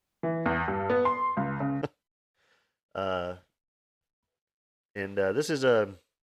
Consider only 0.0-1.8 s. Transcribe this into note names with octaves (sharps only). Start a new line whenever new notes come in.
E3
E2
G2
B3
C6
C#2
C#3